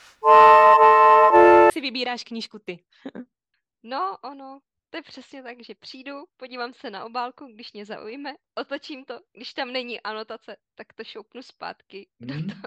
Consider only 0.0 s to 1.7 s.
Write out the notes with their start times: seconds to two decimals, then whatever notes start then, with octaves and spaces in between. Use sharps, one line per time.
0.23 A4 D#5 A5 C6
0.77 A4 D#5 A5 C6
1.31 F4 A4 D5 A5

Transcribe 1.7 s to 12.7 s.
si vybíráš knížku ty? no, ono, to je přesně tak, že přijdu, podívám se na obálku, když mě zaujme, otočím to, když tam není anotace, tak to šoupnu zpátky mm. do, hmm. to,